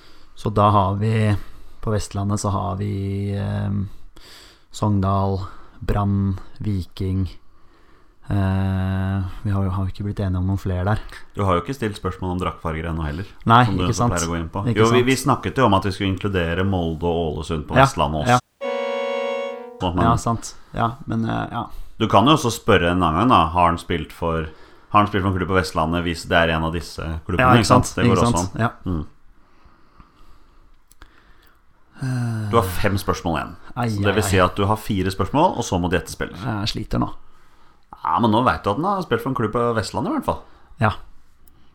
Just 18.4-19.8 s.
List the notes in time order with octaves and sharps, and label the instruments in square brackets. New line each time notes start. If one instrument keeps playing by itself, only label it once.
[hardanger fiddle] A#3 B3 [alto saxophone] C#5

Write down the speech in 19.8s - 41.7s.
også. Men ja, sant. Ja, men eh, ja. du kan jo også spørre en annen gang, da. Har han spilt for Har han spilt for en klubb på Vestlandet hvis det er en av disse klubbene? ja, ikke sant. Det går også an. Ja. Mm. Du har fem spørsmål igjen. Ai, Så det vil si at du har fire spørsmål, og så må du gjette spiller. Jeg sliter nå. Ja, Men nå veit du at han har spilt for en klubb på Vestlandet, i hvert fall. Ja.